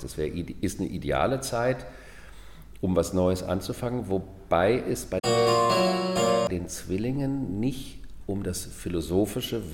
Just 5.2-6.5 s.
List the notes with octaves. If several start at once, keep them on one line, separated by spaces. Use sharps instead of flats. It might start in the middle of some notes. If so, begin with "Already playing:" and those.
A#2 F#4
F4
F#3 E4
A#2 F4